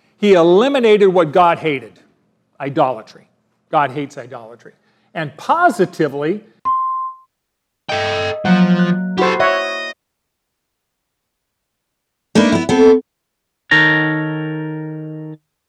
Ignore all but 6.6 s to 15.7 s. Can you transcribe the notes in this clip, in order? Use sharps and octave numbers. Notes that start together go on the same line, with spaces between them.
C6
A4 D#5 E5 G5
F3 F#3 A#3 F#5
F#6
E4 F#4 G4 A4 C5
C#5 D#5 E5 F#5
A3 A#3 D4 D#4 A#4 B4
B3 E4
B3 C4 A4
D#3 D#4 A4 A#4 C#5 A#5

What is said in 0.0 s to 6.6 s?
he eliminated what God hated idolatry. God hates idolatry. And positively,